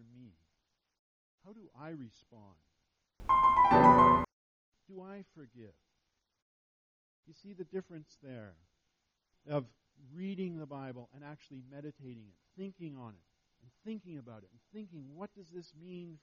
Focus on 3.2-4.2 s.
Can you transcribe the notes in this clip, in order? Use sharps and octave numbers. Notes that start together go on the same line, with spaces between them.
C6
C6
B5
G5
E2 C3 F#3 B3 D4 A5
B5
C6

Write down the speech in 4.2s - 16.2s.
Do I forgive? You see the difference there of reading the Bible and actually meditating it, thinking on it, and thinking about it and thinking, what does this mean